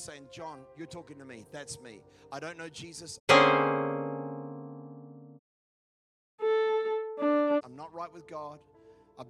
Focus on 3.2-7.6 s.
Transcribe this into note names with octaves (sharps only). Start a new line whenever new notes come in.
D3 A#3 C4 C#4 G#4 C5
A4
D4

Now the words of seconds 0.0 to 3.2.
saying, John, you're talking to me. That's me. I don't know Jesus.